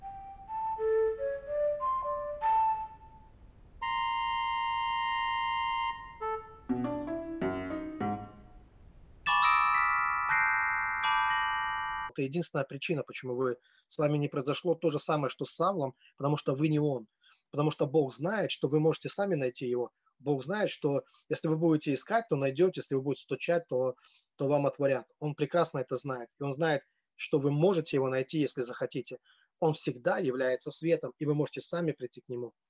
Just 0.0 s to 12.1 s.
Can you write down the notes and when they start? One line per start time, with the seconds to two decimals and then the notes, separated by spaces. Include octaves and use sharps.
0.03 G5
0.48 A5
0.78 A4
1.19 C#5
1.47 D5
1.81 C6
2.04 D5
2.42 A5
3.82 A#5 C6
6.21 A4
6.69 B2
6.84 D4
7.07 E4
7.42 F#2
7.70 D#4
8.01 G#2
9.26 G#5 B5 C#6 D6 A6 E7
9.42 D#6 E6 A#6 D7 E7
9.74 F6 B6
10.29 A5 F#6 G6 A#6 C7 D7
11.03 A5 B5 D6 G6 D7
11.30 A#6 F#7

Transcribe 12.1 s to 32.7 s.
Это единственная причина, почему вы, с вами не произошло то же самое, что с Савлом, потому что вы не он. Потому что Бог знает, что вы можете сами найти его. Бог знает, что если вы будете искать, то найдете, если вы будете стучать, то то вам отворят. Он прекрасно это знает. И он знает, что вы можете его найти, если захотите. Он всегда является светом, и вы можете сами прийти к нему,